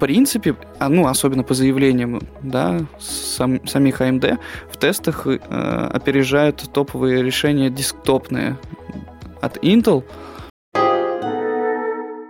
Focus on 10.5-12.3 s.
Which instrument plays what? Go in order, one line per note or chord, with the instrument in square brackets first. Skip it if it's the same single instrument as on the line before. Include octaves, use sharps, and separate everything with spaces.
[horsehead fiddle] F4 [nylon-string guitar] G4 C5 D#5 [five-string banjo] G#4
[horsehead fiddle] B3 [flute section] D#4 A4 [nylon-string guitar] F#5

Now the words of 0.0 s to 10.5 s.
принципе, а, ну, особенно по заявлениям, да, сам, самих AMD, в тестах э, опережают топовые решения десктопные от Intel.